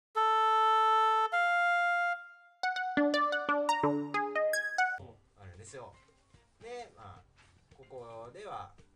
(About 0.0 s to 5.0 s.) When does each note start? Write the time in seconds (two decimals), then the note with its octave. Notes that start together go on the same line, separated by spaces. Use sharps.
0.16 A4
1.33 F5
2.63 F#5
2.76 F#5
2.97 D4
3.14 D5
3.32 F#5
3.49 D4
3.69 A#5
3.83 D3
4.14 G#4
4.35 D#5
4.53 G#6
4.78 F#5